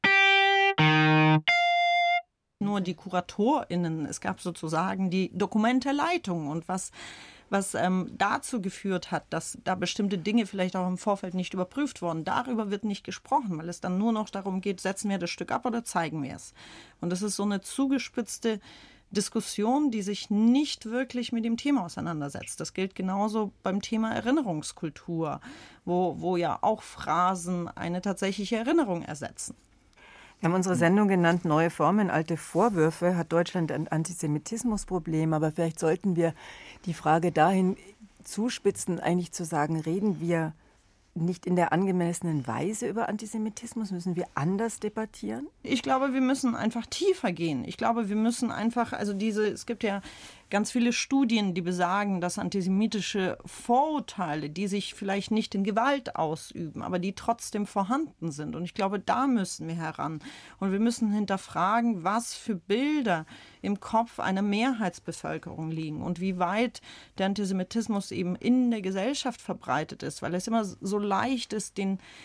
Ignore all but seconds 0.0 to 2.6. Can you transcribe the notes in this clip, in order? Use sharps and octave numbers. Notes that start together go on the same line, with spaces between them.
G4
D#3
F5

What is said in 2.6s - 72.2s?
nur die KuratorInnen, es gab sozusagen die Dokumenteleitung und was was ähm, dazu geführt hat, dass da bestimmte Dinge vielleicht auch im Vorfeld nicht überprüft wurden. Darüber wird nicht gesprochen, weil es dann nur noch darum geht, setzen wir das Stück ab oder zeigen wir es. Und das ist so eine zugespitzte Diskussion, die sich nicht wirklich mit dem Thema auseinandersetzt. Das gilt genauso beim Thema Erinnerungskultur, wo, wo ja auch Phrasen eine tatsächliche Erinnerung ersetzen. Wir haben unsere Sendung genannt Neue Formen, alte Vorwürfe. Hat Deutschland ein Antisemitismusproblem? Aber vielleicht sollten wir die Frage dahin zuspitzen, eigentlich zu sagen, reden wir nicht in der angemessenen Weise über Antisemitismus? Müssen wir anders debattieren? Ich glaube, wir müssen einfach tiefer gehen. Ich glaube, wir müssen einfach, also diese, es gibt ja ganz viele Studien, die besagen, dass antisemitische Vorurteile, die sich vielleicht nicht in Gewalt ausüben, aber die trotzdem vorhanden sind. Und ich glaube, da müssen wir heran. Und wir müssen hinterfragen, was für Bilder im Kopf einer Mehrheitsbevölkerung liegen und wie weit der Antisemitismus eben in der Gesellschaft verbreitet ist, weil es immer so leicht ist, den